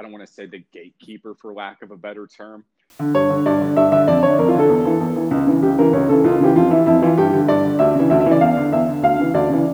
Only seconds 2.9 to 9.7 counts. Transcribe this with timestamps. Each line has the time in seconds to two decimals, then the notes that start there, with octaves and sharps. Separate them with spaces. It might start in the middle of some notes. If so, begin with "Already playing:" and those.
2.99 D3
3.15 G2 C#5
3.30 D3
3.46 G2 D5
3.61 D3
3.76 G2 E5
3.92 D3 E5
4.08 F2 D5
4.23 D3 C#5
4.39 F2 A#4
4.48 F4
4.54 D3 A4
4.69 E2
4.85 E3
5.00 E2
5.16 E3
5.31 C#2
5.47 C#3 E3
5.63 C#2 G4
5.78 C#3 E3 A#4
5.93 C#2 C#5
6.08 C#3 E3 A4
6.24 C#2 F4
6.40 C#3 E3 G4
6.56 F2 F4
6.70 E3 E4
6.86 F2 E4
7.02 E3 F4
7.18 G2 G4
7.33 D3
7.48 G2 D5
7.64 D3
7.79 D2 E5
7.95 C#3 E3
8.10 D2 E5
8.20 E5
8.26 C#3 E3
8.31 D5
8.41 E2 F5
8.57 D3
8.73 E2 E5
8.88 D3
9.03 D2 F5
9.18 C#3 E3
9.34 D2 D5
9.50 C#3 E3